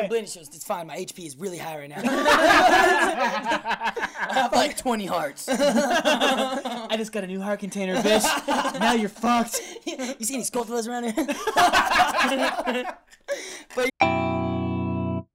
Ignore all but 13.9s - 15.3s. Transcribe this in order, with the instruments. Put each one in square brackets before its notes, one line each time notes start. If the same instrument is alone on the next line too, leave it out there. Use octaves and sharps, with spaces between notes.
[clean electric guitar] F#2 B2 E4 G5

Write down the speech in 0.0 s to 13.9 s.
you're bleeding. She it's fine. My HP is really high right now. I have like 20 hearts. I just got a new heart container, bitch. now you're fucked. you see any skulltulas around here? but